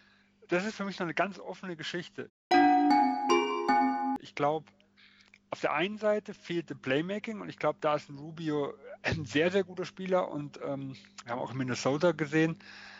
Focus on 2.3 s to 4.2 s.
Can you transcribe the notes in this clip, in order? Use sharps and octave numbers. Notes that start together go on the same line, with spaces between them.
D4 F4 F#5
C4 G#5
F4 G#4 C6
C4 G#5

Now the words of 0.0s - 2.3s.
das ist für mich noch eine ganz offene Geschichte.